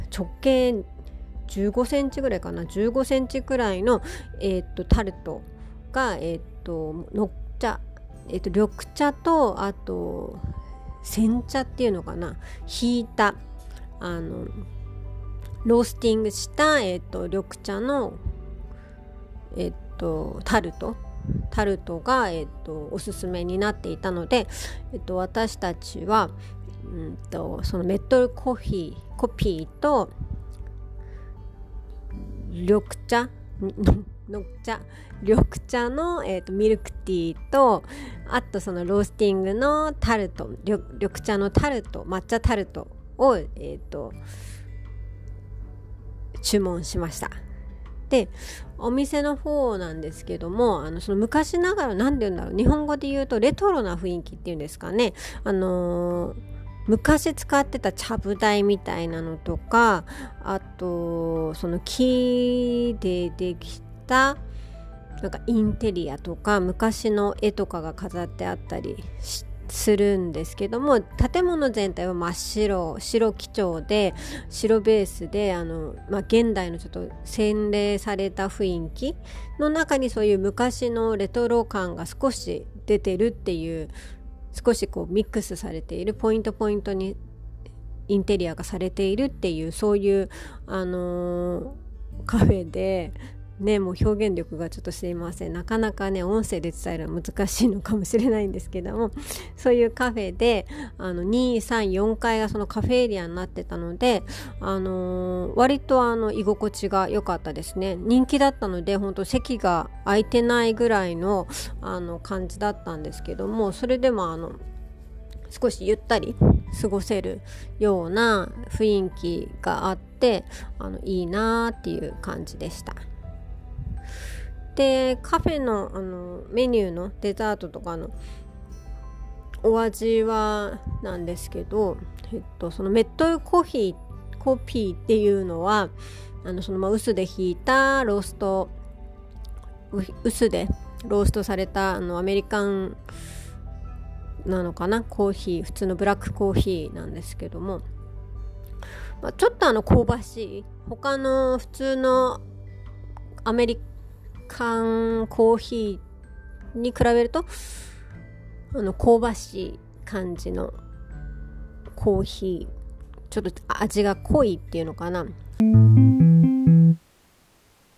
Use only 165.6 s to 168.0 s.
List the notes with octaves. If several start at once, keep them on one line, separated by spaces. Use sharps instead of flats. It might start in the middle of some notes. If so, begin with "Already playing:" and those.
Already playing: A3
A2
C4
E3
C4
E3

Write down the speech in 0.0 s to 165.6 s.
直径 15センチぐらいかな。15センチくらいの、えーと、タルトが、えー、とのっ茶、えー、と緑茶とあと煎茶っていうのかな。ひいたあのロースティングした、えーと、緑茶の、えーと、タルト？タルトが、えっと、おすすめになっていたので、えっと、私たちは、うんと、そのメットルコーヒーコピーと緑茶？の茶？緑茶の、えーと、ミルクティーとあとそのロースティングのタルト緑茶のタルト抹茶タルトを、えーと注文しました。でお店の方なんですけどもあのその昔ながら何て言うんだろう日本語で言うとレトロな雰囲気っていうんですかねあのー、昔使ってたちゃぶ台みたいなのとかあとその木でできたなんかインテリアとか昔の絵とかが飾ってあったりしてするんですけども建物全体は真っ白白基調で白ベースであの、まあ、現代のちょっと洗礼された雰囲気の中にそういう昔のレトロ感が少し出てるっていう少しこうミックスされているポイントポイントにインテリアがされているっていうそういうあのー、カフェでねもう表現力がちょっとすいませんなかなかね音声で伝えるのは難しいのかもしれないんですけどもそういうカフェで あの234階がそのカフェエリアになってたので あのー、割とあの居心地が良かったですね人気だったので本当席が空いてないぐらいのあの感じだったんですけどもそれでもあの少しゆったり過ごせるような雰囲気があってあのいいなーっていう感じでした。でカフェのあのメニューのデザートとかのお味はなんですけど、えっと、そのメットコーヒーコピーっていうのはあのそのまあ薄でひいたロースト薄でローストされたあのアメリカンなのかな？コーヒー普通のブラックコーヒーなんですけども、まあ、ちょっとあの香ばしい。他の普通のアメリ缶コーヒーに比べるとあの香ばしい感じのコーヒーちょっと味が濃いっていうのかな。